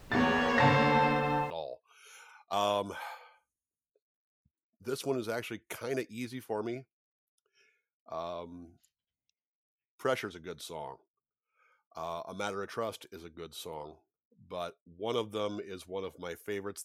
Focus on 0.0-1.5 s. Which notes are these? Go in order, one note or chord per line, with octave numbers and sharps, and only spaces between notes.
E2 A#3 B3 C#5 A6
D3 C5 A5 A#6